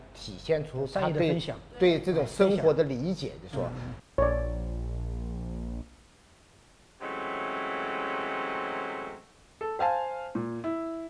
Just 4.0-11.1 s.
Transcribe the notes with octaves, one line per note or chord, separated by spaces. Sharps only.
A#1 C#5 D5
C3 E3 F#3 G#3 A3 C#4
A4
C5 F5 G#5 A5
A#2
E4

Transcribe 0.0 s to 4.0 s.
体现出他对对这种生活的理解，就说。